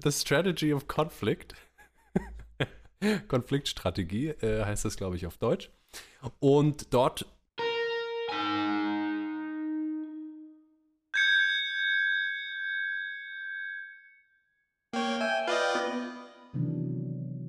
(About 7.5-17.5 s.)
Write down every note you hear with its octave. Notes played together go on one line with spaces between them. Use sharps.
A#4
D#4 G#5
G6 G#6 C#7
A#3 C#5 G5
E5 G#5
F4 B4 D5 D#5
B3
C3 D#3 E3 F#3 B3 D4